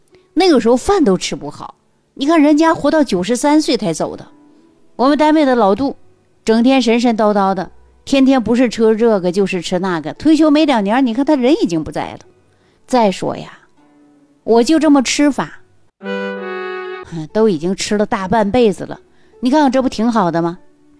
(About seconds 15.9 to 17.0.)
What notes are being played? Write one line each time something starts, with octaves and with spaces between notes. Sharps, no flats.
G3 B4
F#4 G#4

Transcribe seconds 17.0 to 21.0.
都已经吃了大半辈子了。你看看这不挺好的吗？